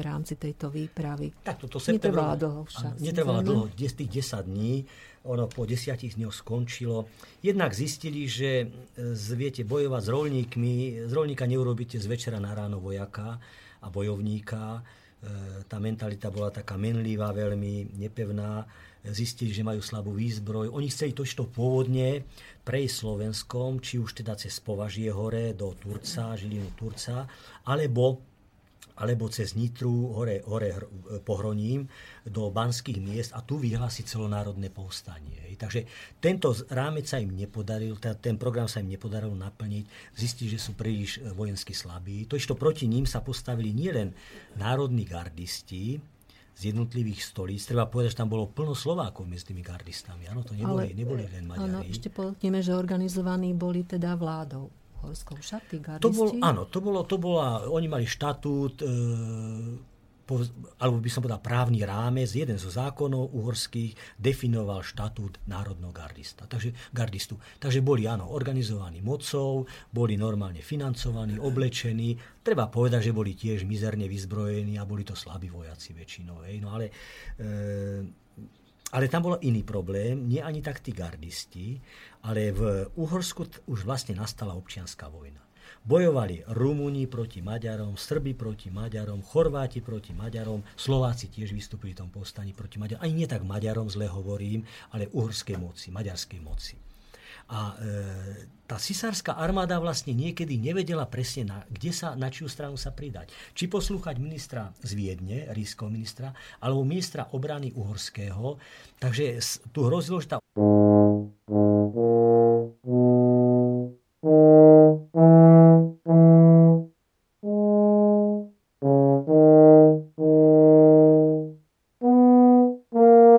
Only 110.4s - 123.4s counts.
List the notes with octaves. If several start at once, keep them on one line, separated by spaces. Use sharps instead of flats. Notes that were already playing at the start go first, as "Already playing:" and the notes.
G#2
G#2
A#2
B2
D#3
E3
E3
G#3
C#3
D#3
D#3
B3
A#3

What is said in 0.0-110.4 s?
rámci tejto výpravy? Tak toto netrvala dlho však. Netrvala dlho, tých 10 dní ono po desiatich dňoch skončilo. Jednak zistili, že e, viete bojovať s rolníkmi, z rolníka neurobíte z večera na ráno vojaka a bojovníka. E, tá mentalita bola taká menlivá, veľmi nepevná. Zistili, že majú slabú výzbroj. Oni chceli točto pôvodne prejsť Slovenskom, či už teda cez Považie hore do Turca, Žilinu Turca, alebo alebo cez Nitru hore, hore pohroním do banských miest a tu vyhlási celonárodné povstanie. Takže tento rámec sa im nepodaril, ten program sa im nepodarilo naplniť, zistili, že sú príliš e, vojensky slabí. To, čo proti ním sa postavili nielen národní gardisti, z jednotlivých stolíc. Treba povedať, že tam bolo plno Slovákov medzi tými gardistami. Áno, to neboli, Ale, neboli len Maďari. Áno, ešte povedneme, že organizovaní boli teda vládou. Horskou šaty, gardisti? To bol, áno, to bolo, to bola, oni mali štatút, e, alebo by som povedal právny rámec, jeden zo zákonov uhorských definoval štatút národného gardista. Takže, gardistu. Takže boli, áno, organizovaní mocou, boli normálne financovaní, oblečení. Treba povedať, že boli tiež mizerne vyzbrojení a boli to slabí vojaci väčšinou. Hej. No ale, e, ale tam bol iný problém, nie ani tak tí gardisti, ale v Uhorsku už vlastne nastala občianská vojna. Bojovali Rumúni proti Maďarom, Srbi proti Maďarom, Chorváti proti Maďarom, Slováci tiež vystúpili v tom povstaní proti Maďarom. Ani nie tak Maďarom zle hovorím, ale uhorskej moci, maďarskej moci. A e, tá cisárska armáda vlastne niekedy nevedela presne, na, kde sa, na čiu stranu sa pridať. Či poslúchať ministra z Viedne, ríského ministra, alebo ministra obrany uhorského. Takže tu hrozilo, že tá